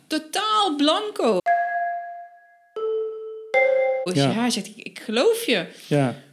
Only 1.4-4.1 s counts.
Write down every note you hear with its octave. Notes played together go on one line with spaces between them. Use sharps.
F5 G#6
A4
C5 C#5 G5 C7